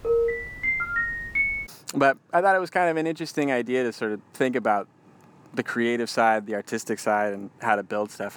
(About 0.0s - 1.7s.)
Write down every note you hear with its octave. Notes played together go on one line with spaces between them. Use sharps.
A#4
B6
C7
F6
A#6
C#7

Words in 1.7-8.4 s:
But I thought it was kind of an interesting idea to sort of think about the creative side, the artistic side, and how to build stuff.